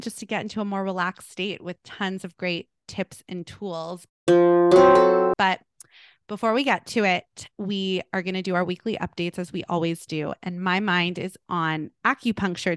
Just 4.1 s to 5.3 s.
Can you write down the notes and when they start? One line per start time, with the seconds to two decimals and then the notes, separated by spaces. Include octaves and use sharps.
4.28 F3
4.71 F#3 C4
4.95 A4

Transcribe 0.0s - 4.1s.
just to get into a more relaxed state with tons of great tips and tools.